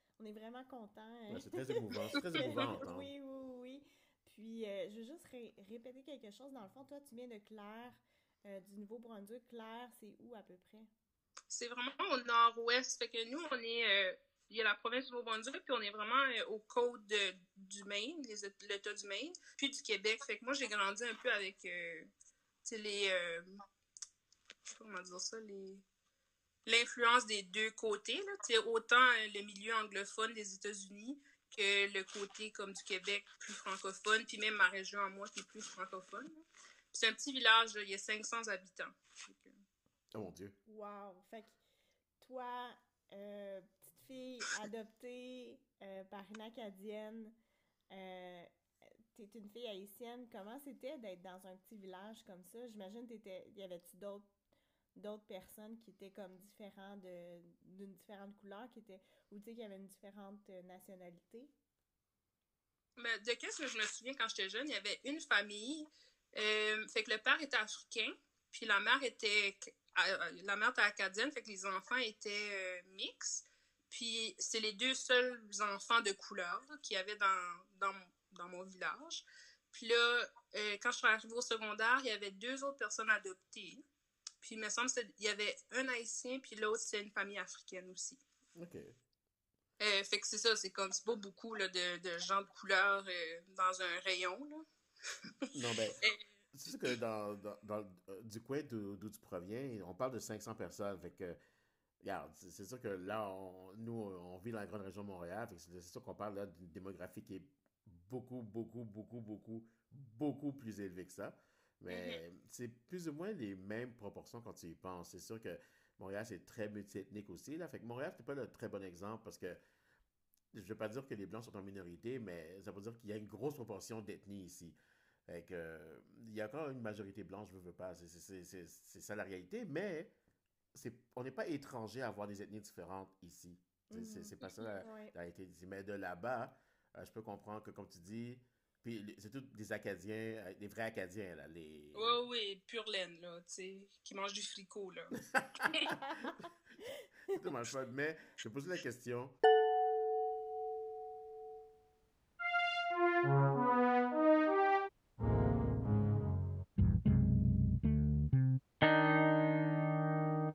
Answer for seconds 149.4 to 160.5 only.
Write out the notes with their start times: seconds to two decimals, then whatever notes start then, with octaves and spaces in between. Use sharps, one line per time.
149.44 A4 F#5
152.39 F5
152.90 F4
153.23 C#3
153.54 B3
154.11 D#4
154.46 G4
155.20 A1 D2 A2 C3 G#3 A#3
155.81 G#2 C#3 G#3
156.21 F#2
156.78 A#1 E2 G2
157.06 B1 F#2 C3 G#3
157.83 D2 A3
158.33 C3
158.82 D#3 D4 D#4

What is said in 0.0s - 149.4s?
on est vraiment content. Ouais, c'est très émouvant. C'est très émouvant entendre. oui, oui, oui. Puis, euh, je veux juste ré- répéter quelque chose. Dans le fond, toi, tu viens de Claire, euh, du Nouveau-Brunswick. Claire, c'est où à peu près? C'est vraiment au nord-ouest. Fait que nous, on est. euh, il y a la province du Nouveau-Brunswick, puis on est vraiment euh, aux côtes de- du Maine, l'État du Maine, puis du Québec. Fait que moi, j'ai grandi un peu avec euh, tu sais, les. euh, je sais pas comment dire ça, les. L'influence des deux côtés, là. Autant euh, le milieu anglophone des États-Unis que le côté comme du Québec plus francophone, puis même ma région à moi qui est plus francophone. c'est un petit village, là, il y a 500 habitants. Oh mon Dieu. Wow! Fait que toi, euh, petite fille adoptée euh, par une Acadienne, euh, t'es une fille haïtienne, comment c'était d'être dans un petit village comme ça? J'imagine t'étais, y avait-tu d'autres d'autres personnes qui étaient comme différents de d'une différente couleur, qui étaient ou tu sais qu'il y avait une différente nationalité? Mais de qu'est-ce que je me souviens quand j'étais jeune, il y avait une famille, fait que le père était africain, puis la mère était la mère était acadienne, fait que les enfants étaient mixtes. Puis c'est les deux seuls enfants de couleur qu'il y avait dans, dans, dans, mon village. Puis là, euh, quand je suis arrivée au secondaire, il y avait deux autres personnes adoptées. Puis il me semble qu'il y avait un haïtien, puis l'autre, c'est une famille africaine aussi. OK. Euh, fait que c'est ça, c'est comme, c'est pas beaucoup là, de, de, gens de couleur euh, dans un rayon. Là. non, ben, c'est sûr que dans, dans, dans du coin d'où tu proviens, on parle de 500 personnes. Fait que regarde, c'est sûr que là, nous, on vit dans la grande région de Montréal. C'est sûr qu'on parle d'une démographie qui est beaucoup, beaucoup, beaucoup, beaucoup, beaucoup plus élevée que ça. Mais mm-hmm. c'est plus ou moins les mêmes proportions quand tu y penses. C'est sûr que Montréal, c'est très multiethnique aussi. Là. Fait que Montréal, c'est pas le très bon exemple parce que je ne veux pas dire que les Blancs sont en minorité, mais ça veut dire qu'il y a une grosse proportion d'ethnie ici. Fait que, il y a encore une majorité blanche, je veux, veux pas. C'est ça la réalité, mais on n'est pas étranger à avoir des ethnies différentes ici. C'est mhm. pas ça la, réalité Mais de là-bas, euh, je peux comprendre que, comme tu dis, puis c'est tous des Acadiens, euh, des vrais Acadiens, là. Les... Oui, oui, pure laine, là, tu sais, qui mangent du fricot, là. c'est dommage fun. Mais je pose la question.